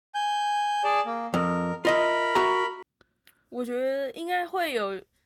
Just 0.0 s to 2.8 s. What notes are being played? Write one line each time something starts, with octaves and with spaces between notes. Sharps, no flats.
G#5 G6
G#4 D5 A5
A#3
F2 A#4
F4 A#4 D#5 E5 B5
F#4 E5 A#5